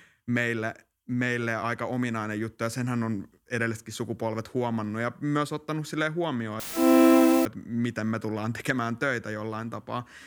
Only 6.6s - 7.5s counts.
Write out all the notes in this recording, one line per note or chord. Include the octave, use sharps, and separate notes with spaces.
C4 E4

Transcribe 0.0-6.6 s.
meille, meille aika ominainen juttu ja senhän on edellisetkin sukupolvet huomannut ja myös ottanut sille huomioon,